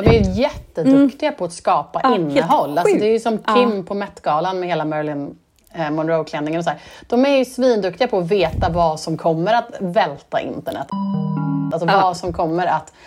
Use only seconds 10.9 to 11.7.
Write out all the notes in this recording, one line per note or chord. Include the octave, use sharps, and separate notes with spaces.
G3 B5
D#3
C#4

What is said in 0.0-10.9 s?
De är ju jätteduktiga på att skapa Ja, innehåll. Alltså, det är ju som. Kim på Met-galan med hela Marilyn eh, Monroe-klänningen. Och så här. De är ju svinduktiga på att veta vad som kommer att välta internet.